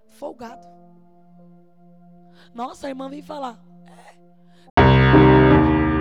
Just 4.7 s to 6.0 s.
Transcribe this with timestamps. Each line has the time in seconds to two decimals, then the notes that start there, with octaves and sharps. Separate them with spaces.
4.77 C2
5.13 C3 D#3 G3
5.51 D#2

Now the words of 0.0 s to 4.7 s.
folgado. Nossa, a irmã vem falar. É.